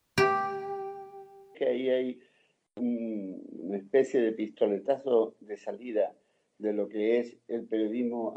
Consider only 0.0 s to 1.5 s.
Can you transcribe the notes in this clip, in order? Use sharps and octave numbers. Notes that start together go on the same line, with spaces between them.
G4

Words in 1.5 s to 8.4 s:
que ahí hay una especie de pistoletazo de salida de lo que es el periodismo